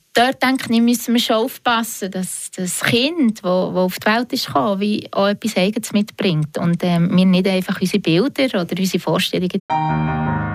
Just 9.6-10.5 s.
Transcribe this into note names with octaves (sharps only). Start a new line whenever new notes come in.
D#3 G5 A#5
D#2
D#2
G#2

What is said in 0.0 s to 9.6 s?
dort denke ich, müssen wir schon aufpassen, dass das Kind, das auf die Welt ist gekommen, wie auch etwas Eigenes mitbringt. Und ähm, wir nicht einfach unsere Bilder oder unsere Vorstellungen